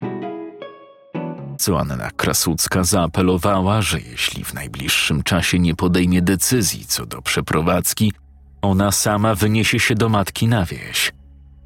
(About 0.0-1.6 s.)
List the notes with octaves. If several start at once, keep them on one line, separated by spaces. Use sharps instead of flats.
B2 G3 G#3 E4 F#4
E4 G#4 F5
C#5
E3 F#3 B3 D4
C#2